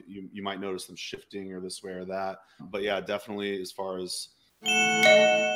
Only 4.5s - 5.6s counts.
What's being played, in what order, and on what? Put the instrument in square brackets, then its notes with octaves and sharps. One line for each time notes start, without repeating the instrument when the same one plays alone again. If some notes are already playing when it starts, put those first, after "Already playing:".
[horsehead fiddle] A3 F#5 [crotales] E7 G7
[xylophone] D#5 C#7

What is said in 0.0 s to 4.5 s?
You, you might notice them shifting or this way or that. But yeah, definitely as far as